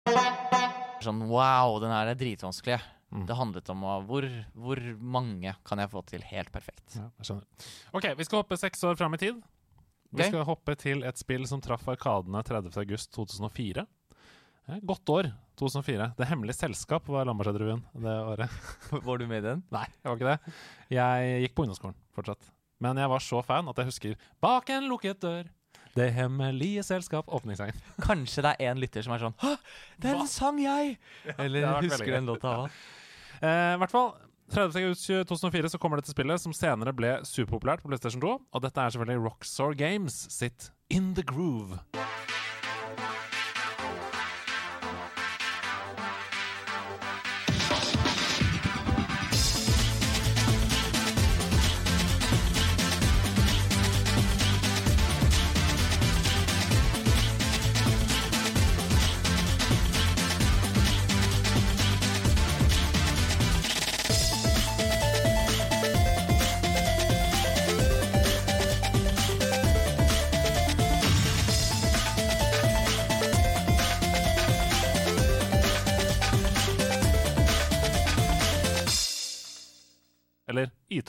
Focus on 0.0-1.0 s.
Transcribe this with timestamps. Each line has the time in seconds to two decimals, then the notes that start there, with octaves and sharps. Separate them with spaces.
0.06 A#3
0.16 B3
0.52 B3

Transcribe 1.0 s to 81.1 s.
sånn Wow, den her er dritvanskelig. Mm. Det handlet om hvor, hvor mange kan jeg få til helt perfekt. Ja, jeg skjønner. Ok, vi skal hoppe seks år fram i tid. Vi skal hoppe til et spill som traff Arkadene 30.8.2004. Godt år, 2004. Det hemmelige selskap var Lambertseter-revyen det året. Var du med i den? Nei, jeg var ikke det. Jeg gikk på ungdomsskolen fortsatt. Men jeg var så fan at jeg husker Bak en lukket dør, Det hemmelige selskap, åpningssangen. Kanskje det er en lytter som er sånn Hå, den sang jeg! Eller ja, husker den låta òg. Eh, I hvert fall 30. august 2004 så kommer dette spillet, som senere ble superpopulært på PlayStation 2. Og dette er selvfølgelig Rockstar Games sitt In The Groove.